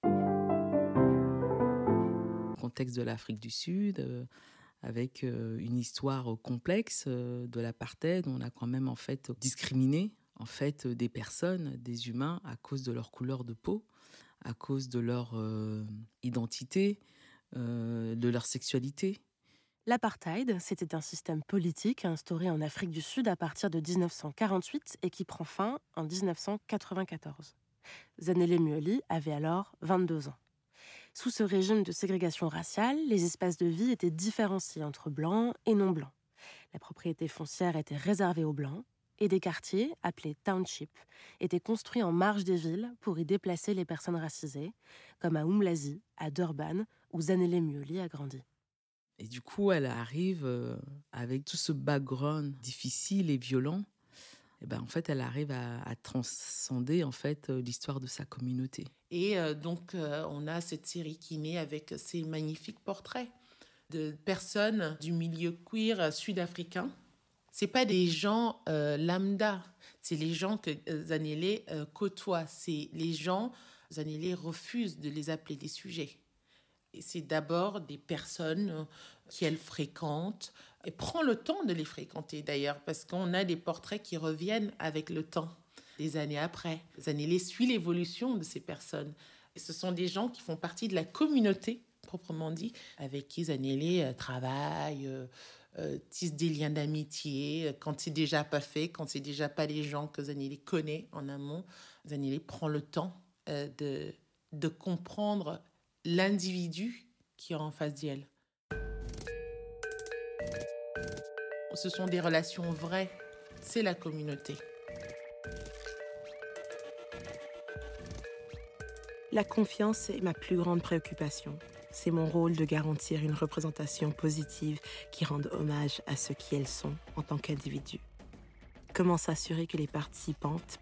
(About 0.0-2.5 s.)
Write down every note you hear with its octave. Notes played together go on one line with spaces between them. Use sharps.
G2 D3 G3 F4 F5
F5
G4 G5
E4 E5
D4 D5
E2 C3 G3 C4 E4 C5
B4
A4
B3 B4
A2 F3 C4 E4 A4